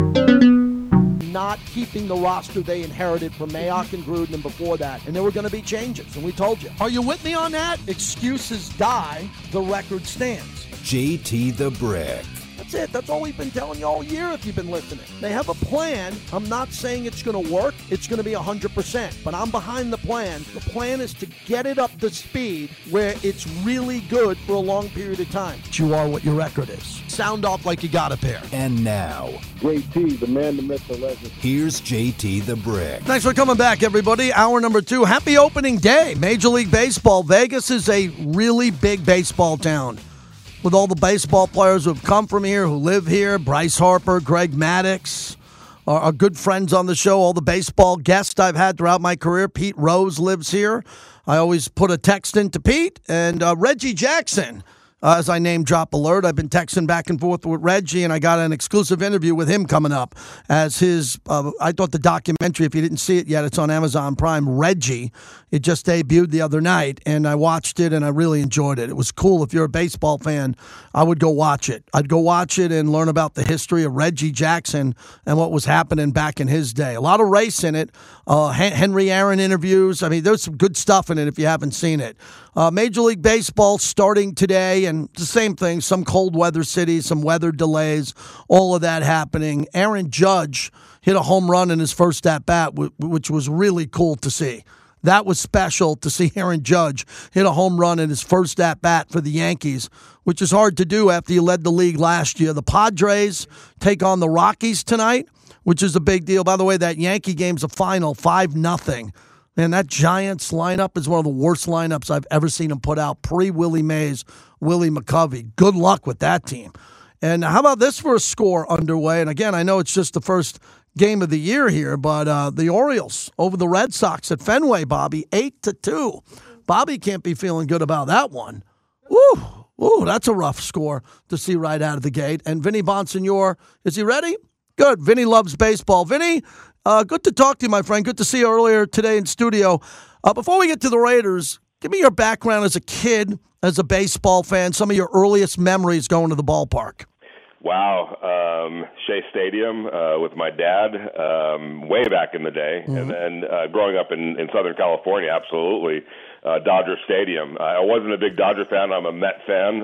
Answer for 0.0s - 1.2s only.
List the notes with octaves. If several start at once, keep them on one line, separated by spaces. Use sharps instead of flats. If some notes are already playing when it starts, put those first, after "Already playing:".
Already playing: F#2 D#3 F#3
C4 D4
B3 C#4
B3
C#2 C3 D#3 F#3